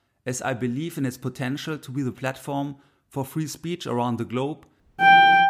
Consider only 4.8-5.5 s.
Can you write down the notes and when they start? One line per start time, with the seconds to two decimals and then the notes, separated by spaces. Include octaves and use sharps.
5.01 G5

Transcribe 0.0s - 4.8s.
as I believe in its potential to be the platform for free speech around the globe